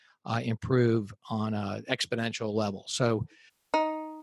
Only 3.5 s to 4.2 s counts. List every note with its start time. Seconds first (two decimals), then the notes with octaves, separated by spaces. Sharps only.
3.74 D#4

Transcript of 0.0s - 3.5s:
uh, improve on an exponential level. So